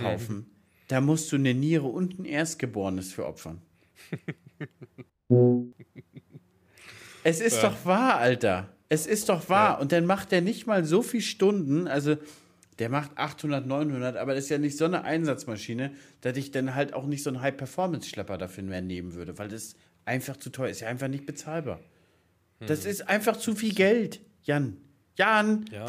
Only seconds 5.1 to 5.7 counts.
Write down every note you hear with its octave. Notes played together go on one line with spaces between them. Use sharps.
B2